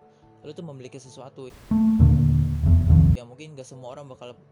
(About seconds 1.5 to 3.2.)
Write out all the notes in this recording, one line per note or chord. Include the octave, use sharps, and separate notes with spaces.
A3
D#2 A#2 D3 A#3
F1 E2
D#1 C2 F2 D#3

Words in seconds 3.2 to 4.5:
yang mungkin gak semua orang bakal